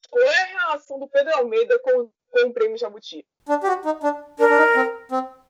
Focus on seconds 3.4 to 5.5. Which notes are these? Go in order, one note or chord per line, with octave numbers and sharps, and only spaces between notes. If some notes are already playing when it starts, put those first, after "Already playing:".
D4
G4
F#4
D#4
D4
D4 A#4
D4
D#4
C4
C4